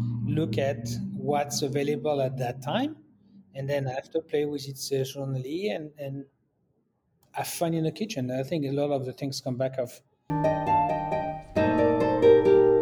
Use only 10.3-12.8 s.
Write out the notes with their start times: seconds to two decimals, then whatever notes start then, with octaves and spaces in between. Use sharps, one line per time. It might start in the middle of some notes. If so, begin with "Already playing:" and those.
Already playing: D#3 D4
10.44 D#5 G5
10.66 F5 A5
10.89 D#5 G5
11.11 D#5 G5
11.55 A#2 A3 D#4 C5 D#5
11.78 A#4 D5
12.00 A4 C5
12.22 G4 A#4
12.45 G4 A#4